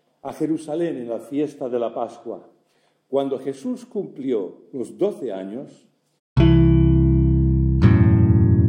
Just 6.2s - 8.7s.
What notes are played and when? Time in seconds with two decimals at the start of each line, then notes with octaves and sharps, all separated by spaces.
6.37 C2 E3
7.82 E1 F#2 A2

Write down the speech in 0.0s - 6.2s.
a Jerusalén en la fiesta de la Pascua. Cuando Jesús cumplió los doce años,